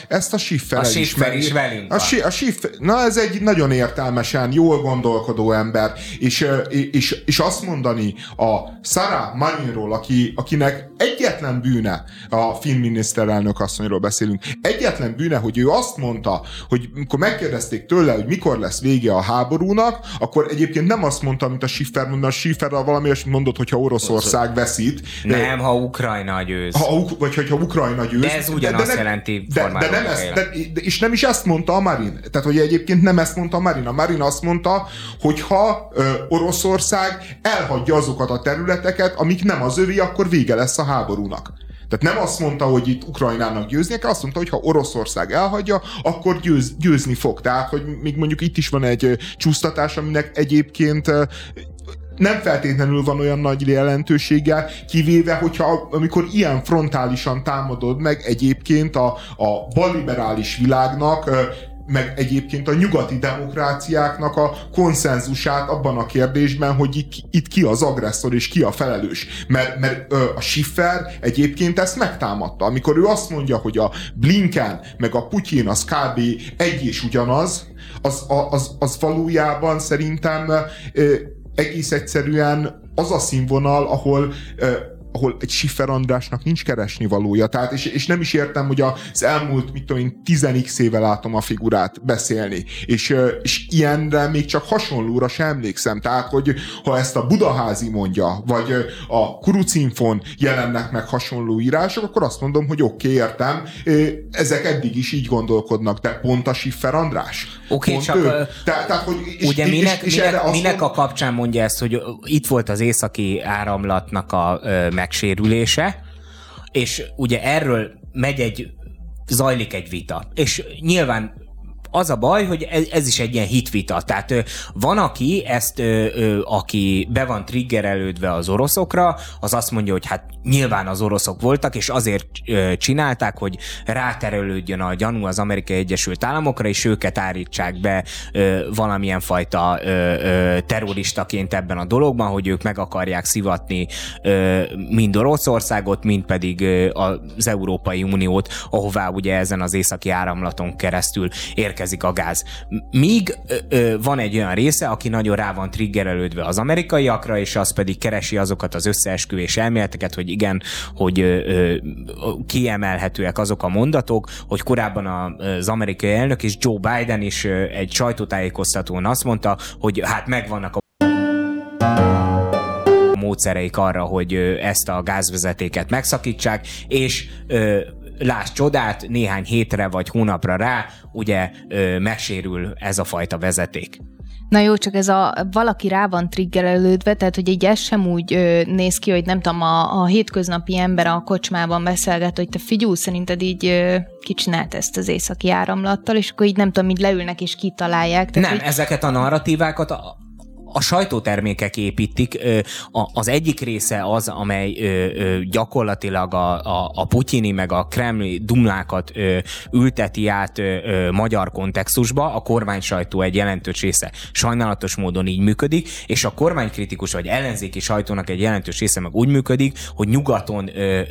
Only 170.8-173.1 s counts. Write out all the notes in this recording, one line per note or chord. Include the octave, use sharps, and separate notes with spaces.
D4
A#2
F#2
D5
G4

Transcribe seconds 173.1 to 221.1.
módszereik arra, hogy ezt a gázvezetéket megszakítsák, és ö, láss csodát, néhány hétre vagy hónapra rá, ugye ö, megsérül ez a fajta vezeték. Na jó, csak ez a valaki rá van triggerelődve, tehát hogy így ez sem úgy ö, néz ki, hogy nem tudom, a, a hétköznapi ember a kocsmában beszélget, hogy te figyú, szerinted így ö, ki csinált ezt az északi áramlattal, és akkor így nem tudom, így leülnek és kitalálják. Tehát, nem, hogy... ezeket a narratívákat a, a sajtótermékek építik. Az egyik része az, amely gyakorlatilag a, a, a putyini meg a kremli dumlákat ülteti át magyar kontextusba, a kormány sajtó egy jelentős része sajnálatos módon így működik, és a kormánykritikus vagy ellenzéki sajtónak egy jelentős része meg úgy működik, hogy nyugaton